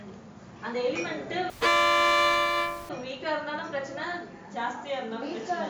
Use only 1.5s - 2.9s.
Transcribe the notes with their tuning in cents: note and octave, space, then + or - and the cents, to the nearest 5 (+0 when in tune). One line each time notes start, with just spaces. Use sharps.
F4 -35 D5 -5